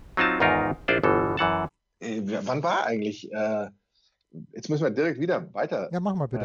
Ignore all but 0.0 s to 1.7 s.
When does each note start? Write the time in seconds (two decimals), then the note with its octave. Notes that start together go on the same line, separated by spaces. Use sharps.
0.17 F#3 C4 D#4 F4 A5
0.40 E2 G#2 D#3 D#4 F4 A#4
0.88 A#1 D4 E4 F4 C5 D5
1.03 G1 B2 E3 A4
1.37 F#2 E3 F#5 A5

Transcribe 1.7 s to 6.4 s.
äh, wann war eigentlich, äh, jetzt müssen wir direkt wieder weiter Ja, mach mal bitte.